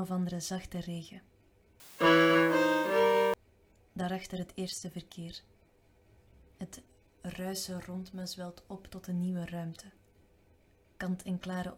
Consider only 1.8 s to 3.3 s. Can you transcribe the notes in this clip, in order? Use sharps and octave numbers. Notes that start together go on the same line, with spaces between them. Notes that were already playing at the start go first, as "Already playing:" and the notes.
E3 C#5
D#4 C5
G3 A#4